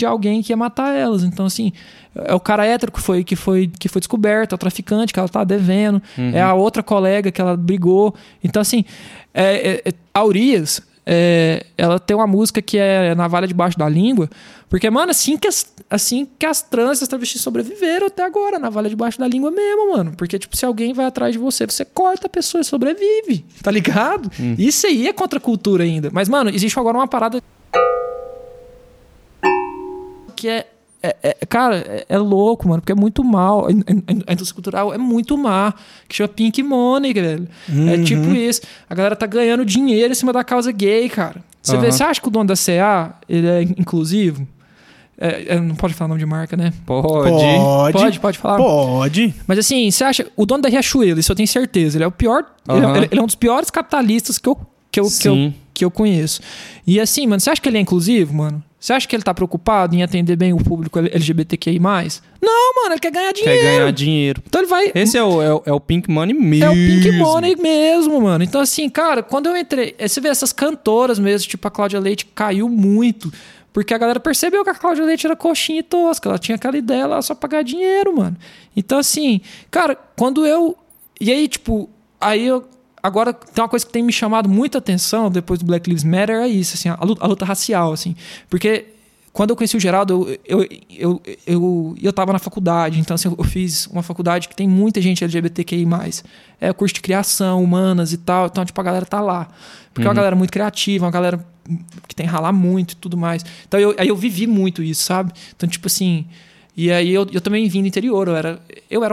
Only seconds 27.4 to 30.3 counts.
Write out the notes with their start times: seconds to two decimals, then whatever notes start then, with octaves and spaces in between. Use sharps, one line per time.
27.74 A4 B4 C5 F5 G5
29.43 D4 E4 F#4 G#5 A#5 B5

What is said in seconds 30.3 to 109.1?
que é é, é, cara, é, é, louco, mano, porque é muito mal. A, indústria cultural é muito má. Que chama Pink Money, velho. É uhum. É tipo isso. A galera tá ganhando dinheiro em cima da causa gay, cara. Você, uhum. vê, você acha que o dono da CA ele é inclusivo? É, é, não pode falar nome de marca, né? Pode. Pode, pode, pode falar. Pode. Mas assim, você acha. O dono da Riachuelo, isso eu tenho certeza. Ele é o pior. Uhum. Ele, é, ele, é, um dos piores capitalistas que eu, que eu, que eu, que eu conheço. E assim, mano, você acha que ele é inclusivo, mano? Você acha que ele tá preocupado em atender bem o público LGBTQI? Não, mano, ele quer ganhar dinheiro. Quer ganhar dinheiro. Então ele vai. Esse é o, é o, é o Pink Money mesmo. É o Pink Money mesmo, mano. Então, assim, cara, quando eu entrei. Você vê essas cantoras mesmo, tipo a Cláudia Leite, caiu muito. Porque a galera percebeu que a Cláudia Leite era coxinha e tosca. Ela tinha aquela ideia lá só pra ganhar dinheiro, mano. Então, assim, cara, quando eu. E aí, tipo, aí eu Agora, tem uma coisa que tem me chamado muita atenção depois do Black Lives Matter é isso, assim, a luta, a luta racial, assim. Porque quando eu conheci o Geraldo, eu, eu, eu, eu, eu tava na faculdade, então assim, eu fiz uma faculdade que tem muita gente LGBTQI+. É curso de criação, humanas e tal, então tipo, a galera tá lá. Porque uhum. é uma uhum. galera muito criativa, uma galera que tem que ralar muito e tudo mais. Então eu, aí eu vivi muito isso, sabe? Então tipo assim... E aí eu, eu também vim do interior, eu era, eu era